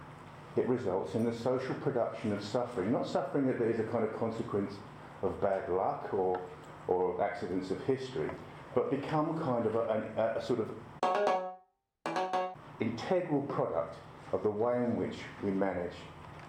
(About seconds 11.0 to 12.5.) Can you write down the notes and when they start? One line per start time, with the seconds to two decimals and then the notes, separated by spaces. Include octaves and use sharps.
11.03 F#3
11.15 G#3
11.27 F#3
12.06 E3
12.16 F#3
12.33 F#3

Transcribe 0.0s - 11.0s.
it results in the social production of suffering. Not suffering that is a kind of consequence of bad luck or, or accidents of history, but become kind of a, a, a sort of